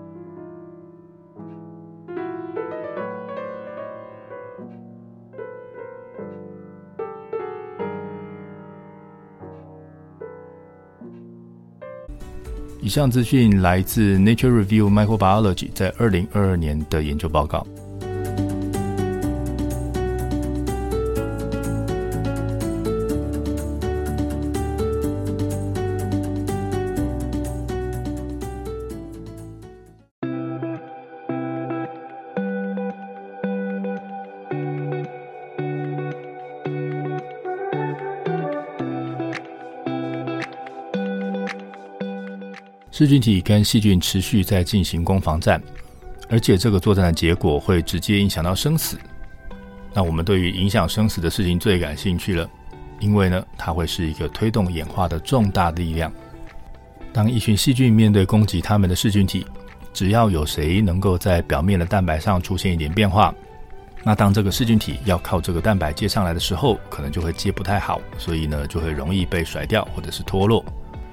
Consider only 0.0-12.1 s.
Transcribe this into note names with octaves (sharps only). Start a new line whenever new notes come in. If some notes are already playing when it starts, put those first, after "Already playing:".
Already playing: G2 E3 D4 E4
F4
E4
D#4 F4
G#2 E3
F4
E4 F#4
A4 B4
D#5
D5
A2 F#3 B4 C#5
C#5
C5 D5
D5
C#5 D#5
B4 C#5
A#2 F#3
C5
A4 B4
B4
A#4 C5
C5
G2 D3 F3 A4 B4
G4 A4
A4
F#4 G#4
G2 D#3 F#3 G#4 A#4
F#2 D#3 F#3
A4 B4
A#2 F3
C5 D5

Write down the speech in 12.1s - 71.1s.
以上资讯来自《Nature Review Microbiology》在二零二二年的研究报告。噬菌体跟细菌持续在进行攻防战，而且这个作战的结果会直接影响到生死。那我们对于影响生死的事情最感兴趣了，因为呢，它会是一个推动演化的重大力量。当一群细菌面对攻击它们的噬菌体，只要有谁能够在表面的蛋白上出现一点变化，那当这个噬菌体要靠这个蛋白接上来的时候，可能就会接不太好，所以呢，就会容易被甩掉或者是脱落。